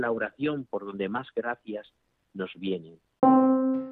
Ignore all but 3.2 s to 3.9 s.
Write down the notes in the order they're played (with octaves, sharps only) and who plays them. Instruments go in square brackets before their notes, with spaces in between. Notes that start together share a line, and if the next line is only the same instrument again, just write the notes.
[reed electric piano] C4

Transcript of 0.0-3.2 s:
la oración por donde más gracias nos vienen,